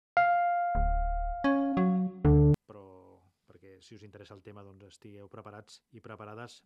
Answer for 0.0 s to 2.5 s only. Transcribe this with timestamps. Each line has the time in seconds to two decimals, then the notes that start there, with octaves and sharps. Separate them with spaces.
0.17 F5
0.75 D1
1.44 C#4
1.77 F#3
2.25 D2 D3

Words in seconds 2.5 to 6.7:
però perquè si us interessa el tema doncs estigueu preparats i preparades.